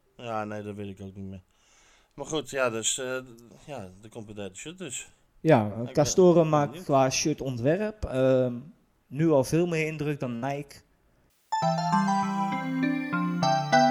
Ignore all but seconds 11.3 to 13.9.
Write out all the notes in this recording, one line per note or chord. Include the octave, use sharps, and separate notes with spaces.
A5
E3 E5 G5
F5 A5
G3 A5 C6
G5 B5
E3
C4
D4
F3
D3 E5 G5
B3 E5 G5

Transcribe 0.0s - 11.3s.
ja, nee, dat weet ik ook niet meer. Maar goed, ja, dus... eh, ja, er komt een derde shit dus. Ja, Castoren ben maakt qua shirtontwerp ehm, nu al veel meer indruk dan Nike